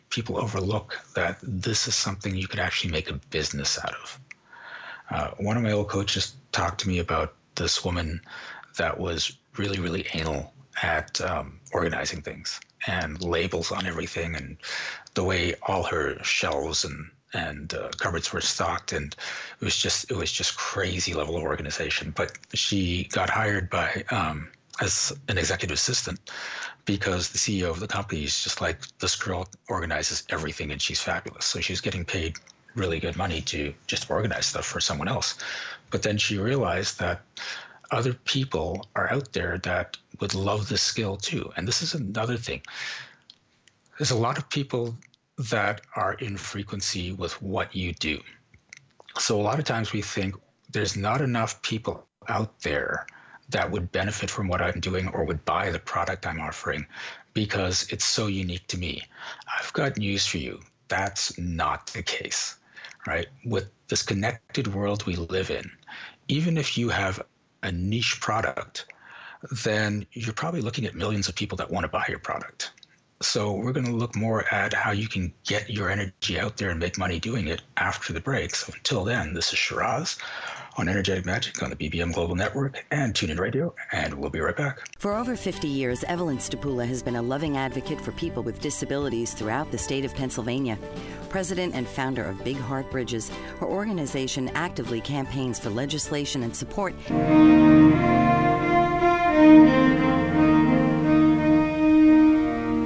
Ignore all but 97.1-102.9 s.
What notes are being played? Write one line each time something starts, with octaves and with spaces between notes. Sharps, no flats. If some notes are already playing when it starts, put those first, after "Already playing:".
Already playing: F2 C3 D#3 A#3
D#4
F4
F4
F4
F2 D#3 A#3 D#4
C4
C4
D#4
C4
D#4
D#4
A#2 A#3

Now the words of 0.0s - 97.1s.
people overlook that this is something you could actually make a business out of. Uh, one of my old coaches talked to me about this woman that was really, really anal at um, organizing things and labels on everything and the way all her shelves and and uh, cupboards were stocked and it was just it was just crazy level of organization. But she got hired by um, as an executive assistant because the CEO of the company is just like this girl organizes everything and she's fabulous. So she's getting paid really good money to just organize stuff for someone else. But then she realized that other people are out there that would love this skill too. And this is another thing. there's a lot of people that are in frequency with what you do. So a lot of times we think there's not enough people out there that would benefit from what I'm doing or would buy the product I'm offering because it's so unique to me. I've got news for you. That's not the case, right? With this connected world we live in, even if you have a niche product, then you're probably looking at millions of people that want to buy your product. So we're going to look more at how you can get your energy out there and make money doing it after the break. So until then, this is Shiraz on Energetic Magic on the BBM Global Network and TuneIn Radio, and we'll be right back. For over 50 years, Evelyn Stapula has been a loving advocate for people with disabilities throughout the state of Pennsylvania. President and founder of Big Heart Bridges, her organization actively campaigns for legislation and support